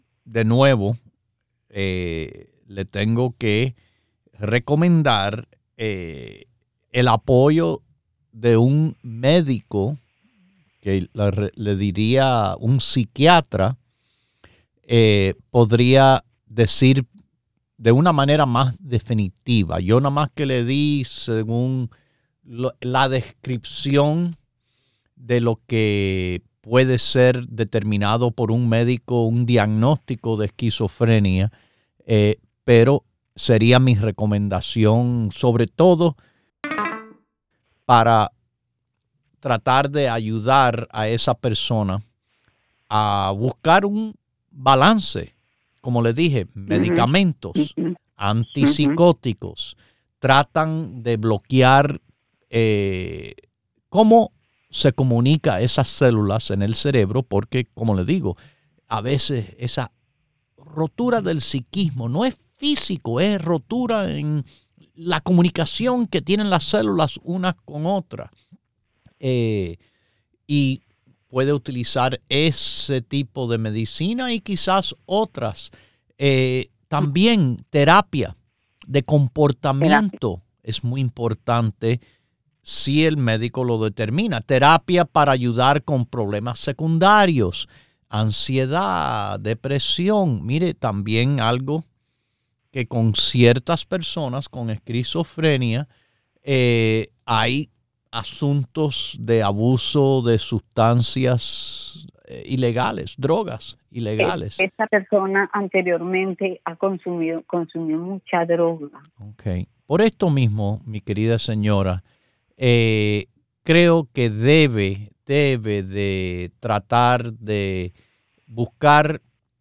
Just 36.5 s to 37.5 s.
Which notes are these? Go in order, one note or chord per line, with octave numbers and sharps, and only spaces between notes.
D4
D#4
G#3
E4
A3